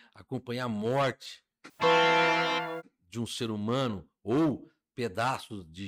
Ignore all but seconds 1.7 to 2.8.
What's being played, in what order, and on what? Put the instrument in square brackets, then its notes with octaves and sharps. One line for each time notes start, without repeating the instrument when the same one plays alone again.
[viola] E3 F5 [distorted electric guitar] C4 [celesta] B4 B5 C#6 [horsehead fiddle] A5